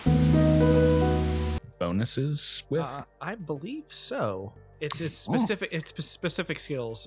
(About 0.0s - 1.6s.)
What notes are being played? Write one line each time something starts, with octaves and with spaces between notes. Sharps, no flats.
D#2 D#3 A3 B3 C4
D#4
B4
B4
F#4